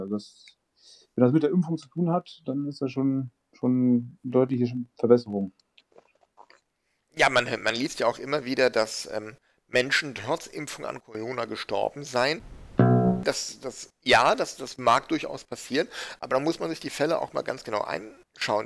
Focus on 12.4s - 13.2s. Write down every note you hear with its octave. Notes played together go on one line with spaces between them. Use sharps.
B1 B2
F#3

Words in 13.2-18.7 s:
Das, das, ja, das, das mag durchaus passieren, aber da muss man sich die Fälle auch mal ganz genau einschauen.